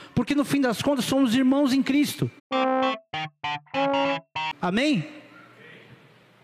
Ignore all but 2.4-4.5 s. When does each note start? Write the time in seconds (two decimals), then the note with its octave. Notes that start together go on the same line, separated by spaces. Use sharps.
2.52 A#3 C4
2.83 A3
3.14 D#3
3.44 D3
3.74 E3 C#4
3.94 D#3
4.05 E3
4.36 D#3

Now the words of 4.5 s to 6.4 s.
Amém?